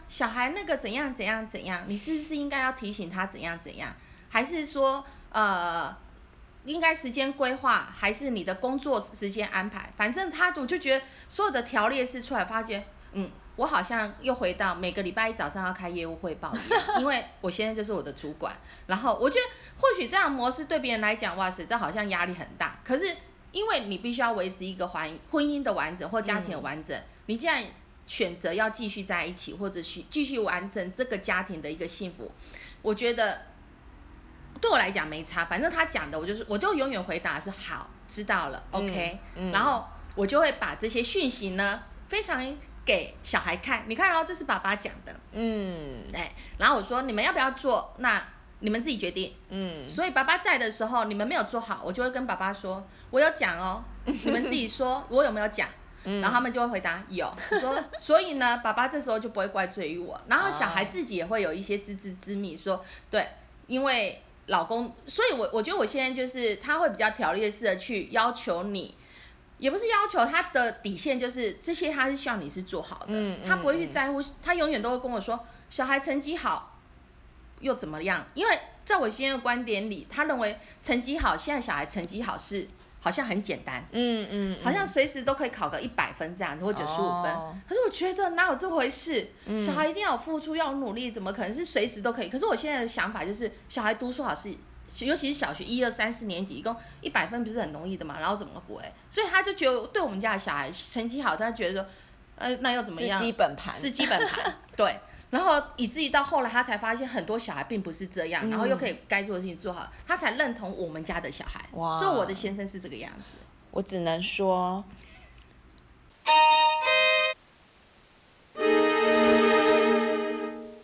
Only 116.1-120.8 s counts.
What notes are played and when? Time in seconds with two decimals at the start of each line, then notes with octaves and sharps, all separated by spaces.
116.26 D#5 A#5
116.81 C5 D#5
118.59 A#3 D#4 G#4 A4 D#5